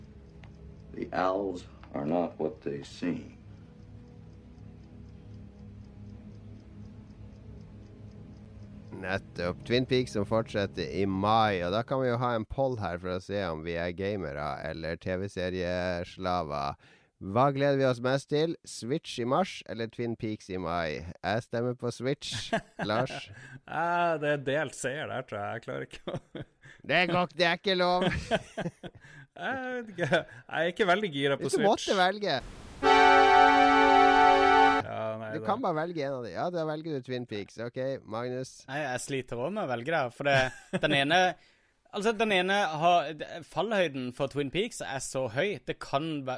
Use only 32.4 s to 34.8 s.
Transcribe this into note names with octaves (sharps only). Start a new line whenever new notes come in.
C#4 G4 A4 F#5 G5